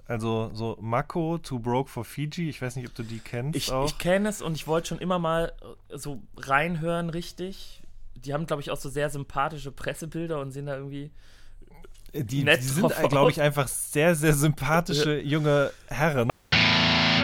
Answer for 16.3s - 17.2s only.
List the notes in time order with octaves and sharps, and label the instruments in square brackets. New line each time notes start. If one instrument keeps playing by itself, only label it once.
[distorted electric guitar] E2 A2